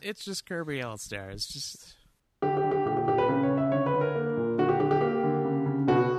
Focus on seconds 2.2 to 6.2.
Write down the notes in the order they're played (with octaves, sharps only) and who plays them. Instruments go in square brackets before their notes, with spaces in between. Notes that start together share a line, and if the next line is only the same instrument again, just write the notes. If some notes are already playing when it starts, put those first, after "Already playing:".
[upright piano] D3 G4
G4
D3
G4
A#2 G4
G4
A#2 G4
B4
C#3 B4
C#5
C#3
E5
D3 C#5
B4
D3
A#4
A#3
A#2
D3 F#4
G4
D3 G4
G4
A#3 G4
D3
C#3
C#3
B2 F#4